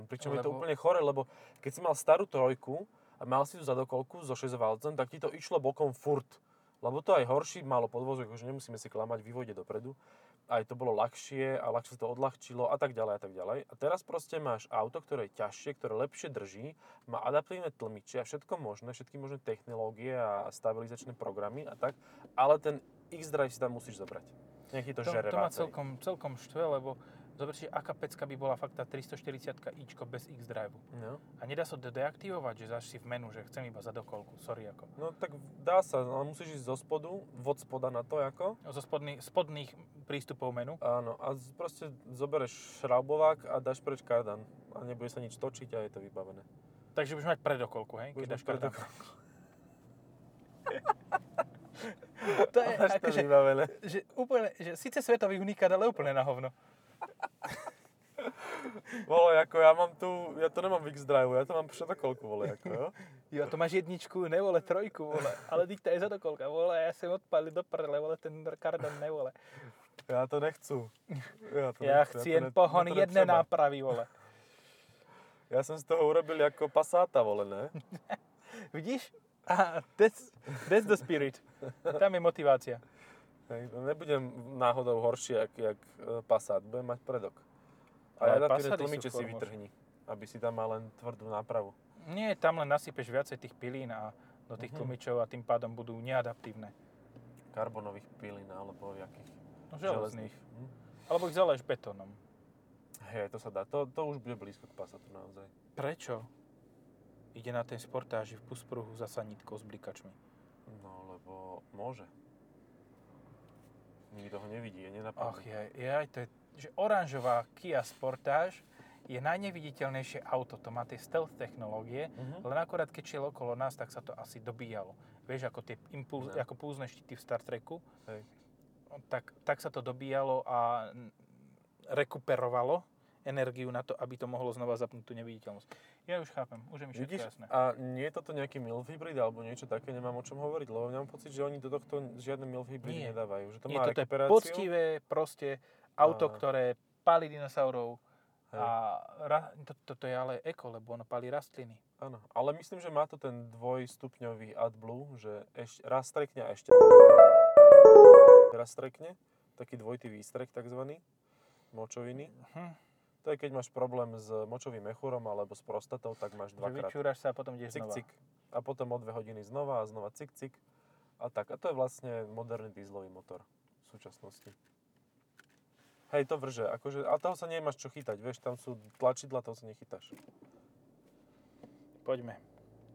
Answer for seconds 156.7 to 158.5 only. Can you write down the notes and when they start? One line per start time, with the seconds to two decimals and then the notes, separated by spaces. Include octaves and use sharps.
156.71 B4
156.81 A4
156.91 B4
157.00 C#5
157.10 D5
157.18 E5
157.57 D5
157.72 C#5
157.85 A4
157.95 G#4
158.04 B4
158.14 C#5
158.28 B4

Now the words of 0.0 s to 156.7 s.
Pričom je to Lebo- úplne chore, lebo keď si mal starú trojku a mal si ju zadokolku so 6 valcom, tak ti to išlo bokom furt. Lebo to aj horší, malo podvozok, že nemusíme si klamať, vývojde dopredu. Aj to bolo ľahšie a ľahšie to odľahčilo a tak ďalej a tak ďalej. A teraz proste máš auto, ktoré je ťažšie, ktoré lepšie drží, má adaptívne tlmiče a všetko možné, všetky možné technológie a stabilizačné programy a tak, ale ten X-Drive si tam musíš zobrať. Ti to, To, žere to ma celkom, celkom štve, lebo zoberte, aká pecka by bola fakt tá 340 ičko bez X-Drive. No. A nedá sa to deaktivovať, že dáš si v menu, že chcem iba za dokolku, sorry ako. no tak dá sa, ale musíš ísť zo spodu, vod spoda na to ako. Zo spodný, spodných prístupov menu. Áno, a z- proste zobereš šraubovák a dáš preč kardan. A nebude sa nič točiť a je to vybavené. Takže budeš mať predokolku, hej? Budeš Keď dáš kardan. To je akože, že úplne, že síce svetový unikát, ale úplne na hovno. Vole, ako ja mám tu, ja to nemám v X-Drive, ja to mám predokolku, vole, ako jo. Jo, to máš jedničku, nevole, trojku, vole. Ale ty to je za dokolka, vole, ja som odpálil do prle, vole, ten kardan nevole. Ja to nechcú. Ja, to Ja nechcú, chci to jen ne- pohon jedné netreba. nápravy, vole. Ja som z toho urobil ako pasáta, vole, ne? Vidíš? A that's, that's the spirit. Tam je motivácia. Hej, nebudem náhodou horšie, jak, jak e, Passat, budem mať predok. A ja Passaty tie tlmiče si vytrhni, aby si tam mal len tvrdú nápravu. Nie, tam len nasypeš viacej tých pilín a do tých Mhm. tlmičov a tým pádom budú neadaptívne. Karbonových pilín alebo jakých No, železných. Hm? Alebo ich zaleješ betónom. Hej, to sa dá. To, to už bude blízko k Passatu naozaj. Prečo? Ide na ten sportáži v puspruhu za sanitkou s blikačmi. No, lebo môže. Nikto ho nevidí, je Ach, nenapadný. je, je aj to je, že oranžová Kia Sportage je najneviditeľnejšie auto. To má tie stealth technológie, Mhm. len akorát keď šiel okolo nás, tak sa to asi dobíjalo. Vieš, ako tie impuls, No. ako púzne štíty v Star Treku, Hej. tak, tak sa to dobíjalo a rekuperovalo energiu na to, aby to mohlo znova zapnúť tú neviditeľnosť. Ja už chápem, už je mi všetko Vidíš, jasné. a nie je toto nejaký MILF hybrid alebo niečo také, nemám o čom hovoriť, lebo mám pocit, že oni do tohto žiadne MILF hybridy Nie. nedávajú. Že to Nie, má toto je poctivé proste auto, Á. ktoré palí dinosaurov Hej. a ra, to, toto je ale eko, lebo ono palí rastliny. Áno, ale myslím, že má to ten dvojstupňový AdBlue, že ešte raz strekne a ešte